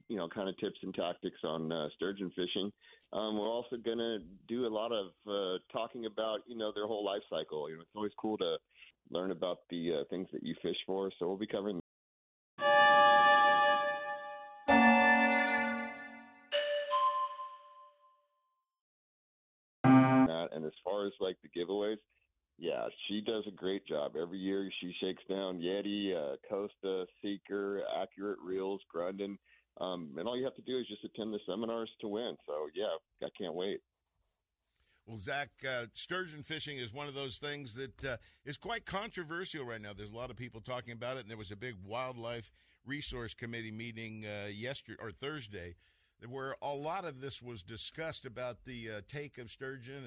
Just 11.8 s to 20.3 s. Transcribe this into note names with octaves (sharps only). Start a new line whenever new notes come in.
D5 G#5
A#3 C#4 D4 D5 F#5 A5 A#5
D5
C6
C3